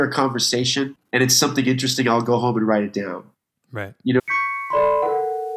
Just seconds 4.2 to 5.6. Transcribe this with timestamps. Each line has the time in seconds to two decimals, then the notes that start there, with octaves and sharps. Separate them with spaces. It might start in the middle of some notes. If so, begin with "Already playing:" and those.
4.28 C#6 G6 B6 C#7
4.70 A4 D5 B5 C6
5.02 A4 A#4 F#5